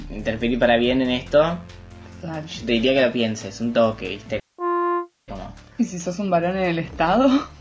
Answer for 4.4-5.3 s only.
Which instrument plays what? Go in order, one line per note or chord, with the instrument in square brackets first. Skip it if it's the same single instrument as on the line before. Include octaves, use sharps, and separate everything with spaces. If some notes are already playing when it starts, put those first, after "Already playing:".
[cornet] F4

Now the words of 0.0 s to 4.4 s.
interferir para bien en esto, Claro. yo te diría que lo pienses, un toque, ¿viste?